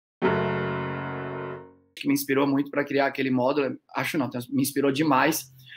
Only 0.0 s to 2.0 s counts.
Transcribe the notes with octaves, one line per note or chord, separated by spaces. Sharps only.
F#1 F#2 C#3 F#3 A3